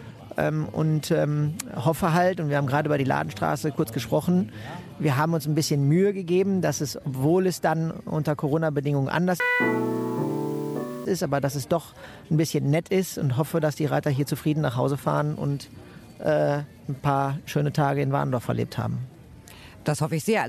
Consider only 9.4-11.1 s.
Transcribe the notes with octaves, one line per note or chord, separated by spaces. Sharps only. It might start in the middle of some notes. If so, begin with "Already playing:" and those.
Already playing: B4
B2 F#3 A3 E4
D3 A3 E4 G4 C5
B3 F#4 B4 D5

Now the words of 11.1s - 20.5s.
ist, aber dass es doch ein bisschen nett ist und hoffe, dass die Reiter hier zufrieden nach Hause fahren und äh, ein paar schöne Tage in Warndorf verlebt haben. Das hoffe ich sehr.